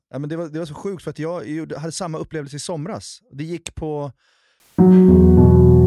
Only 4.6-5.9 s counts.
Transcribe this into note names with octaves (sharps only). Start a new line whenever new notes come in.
F#3
E2
B2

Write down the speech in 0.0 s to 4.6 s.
Ja, men det, var, det var så sjukt för att jag gjorde, hade samma upplevelse i somras. Det gick på,